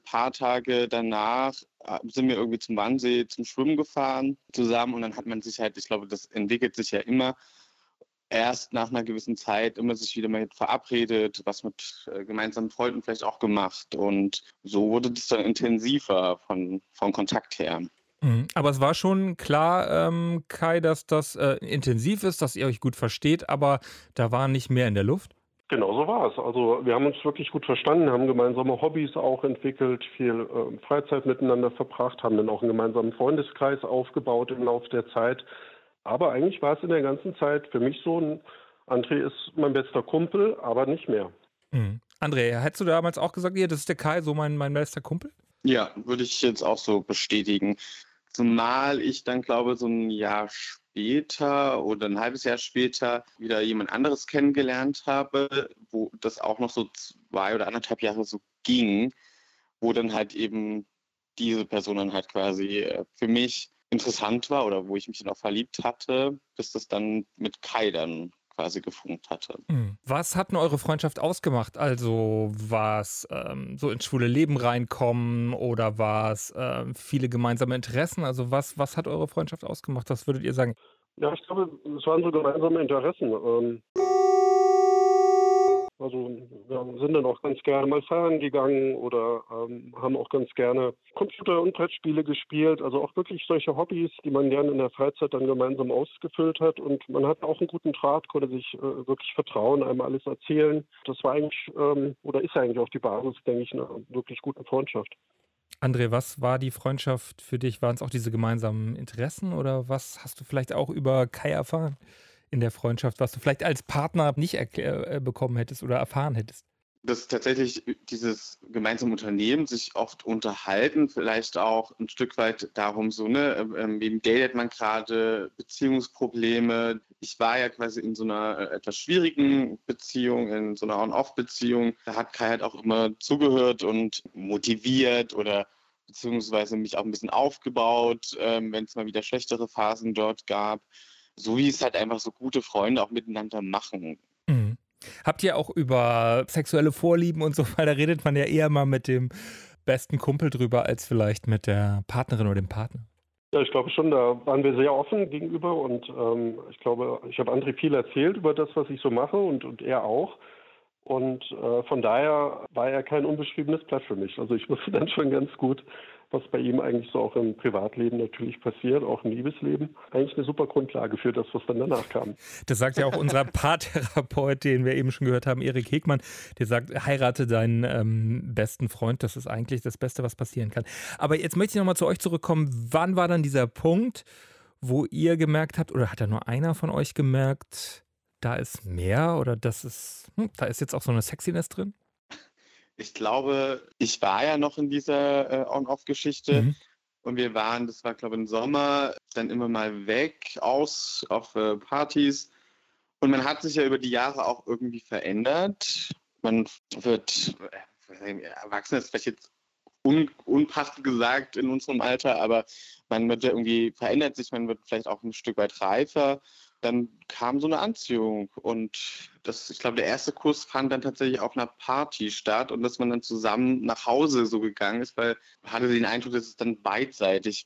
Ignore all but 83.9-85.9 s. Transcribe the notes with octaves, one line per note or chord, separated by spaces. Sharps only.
F#4 G4 F#5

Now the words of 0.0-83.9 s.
paar Tage danach, äh, sind wir irgendwie zum Wannsee zum Schwimmen gefahren zusammen und dann hat man sich halt, ich glaube, das entwickelt sich ja immer erst nach einer gewissen Zeit immer sich wieder mal verabredet, was mit äh, gemeinsamen Freunden vielleicht auch gemacht und so wurde das dann intensiver von, vom Kontakt her. Mhm. Aber es war schon klar, ähm, Kai, dass das äh, intensiv ist, dass ihr euch gut versteht, aber da war nicht mehr in der Luft? Genau so war es. Also wir haben uns wirklich gut verstanden, haben gemeinsame Hobbys auch entwickelt, viel äh, Freizeit miteinander verbracht, haben dann auch einen gemeinsamen Freundeskreis aufgebaut im Laufe der Zeit. Aber eigentlich war es in der ganzen Zeit für mich so, ein André ist mein bester Kumpel, aber nicht mehr. Mhm. André, hättest du damals auch gesagt, ja, das ist der Kai, so mein, mein bester Kumpel? Ja, würde ich jetzt auch so bestätigen. Zumal ich dann glaube, so ein Jahr später später oder ein halbes Jahr später wieder jemand anderes kennengelernt habe, wo das auch noch so zwei oder anderthalb Jahre so ging, wo dann halt eben diese Person dann halt quasi äh, für mich interessant war oder wo ich mich dann auch verliebt hatte, bis das dann mit Kai dann quasi gefunkt hatte. Hm. Was hat denn eure Freundschaft ausgemacht? Also war es ähm, so ins schwule Leben reinkommen oder war es ähm, viele gemeinsame Interessen? Also was, was hat eure Freundschaft ausgemacht? Was würdet ihr sagen? Ja, ich glaube, es waren so gemeinsame Interessen. Ähm,